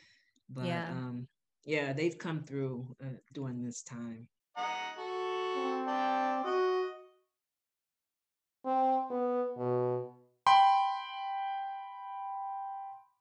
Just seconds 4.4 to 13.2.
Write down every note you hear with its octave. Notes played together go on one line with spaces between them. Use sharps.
D#5 F#5 A#5
F#4 A4
C4
D5 G5 A5
F#4 D#5
C4
B3
B2
G5 B5 C6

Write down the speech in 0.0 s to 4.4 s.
But yeah, um, yeah they've come through uh, during this time.